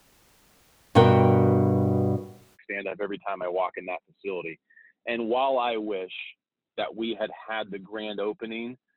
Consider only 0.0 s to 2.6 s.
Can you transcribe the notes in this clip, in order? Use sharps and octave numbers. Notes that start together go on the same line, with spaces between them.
G2 B2 F#4 A#4 G5